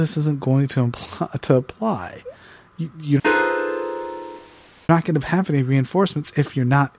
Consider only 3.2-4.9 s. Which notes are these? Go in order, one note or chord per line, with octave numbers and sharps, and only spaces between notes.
D#4 F4 G#4 A4 B4 C5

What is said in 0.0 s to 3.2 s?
this isn't going to, impl- to apply. You, you're